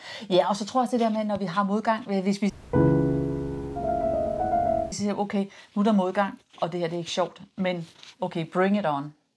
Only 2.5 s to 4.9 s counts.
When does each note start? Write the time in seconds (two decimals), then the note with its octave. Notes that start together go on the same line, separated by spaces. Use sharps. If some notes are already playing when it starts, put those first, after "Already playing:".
2.73 C#2 C#3 E3 B4
3.75 F5
3.83 E5
3.88 F5
4.01 E5
4.13 D#5
4.26 E5
4.40 F#5
4.52 F5
4.65 E5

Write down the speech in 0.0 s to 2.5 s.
Ja, og så tror jeg også det der med, når vi har modgang, hvis vi